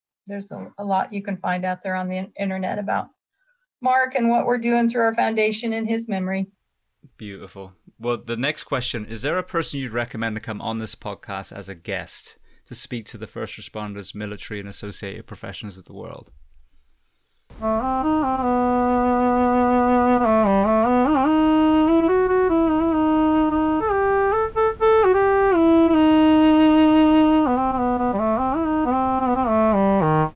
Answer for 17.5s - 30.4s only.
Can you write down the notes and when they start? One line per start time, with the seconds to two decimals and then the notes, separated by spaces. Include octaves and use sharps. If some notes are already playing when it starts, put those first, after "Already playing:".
17.62 A3
17.83 C4
18.03 D#4
18.23 C4
18.37 C4
18.42 B3
20.19 B3
20.26 A3
20.46 G3
20.66 A3
20.87 B3
21.08 D#4
21.17 C4
21.26 D#4
21.89 E4
22.02 E4
22.09 F#4
22.29 F#4
22.50 E4
22.70 D#4
22.81 E4
22.94 D#4
23.51 D#4
23.81 A4
23.91 G4
24.33 A4
24.56 A4
24.81 A4
25.04 F#4
25.14 G4
25.55 E4
25.89 E4
25.95 D#4
27.47 B3
27.57 C4
27.72 C4
27.78 B3
27.98 B3
28.13 G3
28.19 A3
28.39 C4
28.56 E4
28.66 D#4
28.86 B3
28.93 C4
29.20 C4
29.28 B3
29.35 C4
29.48 A3
29.74 G3
30.02 D#3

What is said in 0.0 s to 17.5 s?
there's a, a, lot you can find out there on the internet about Marc and what we're doing through our foundation in his memory. Beautiful. Well, the next question is there a person you'd recommend to come on this podcast as a guest to speak to the first responders, military, and associated professions of the world?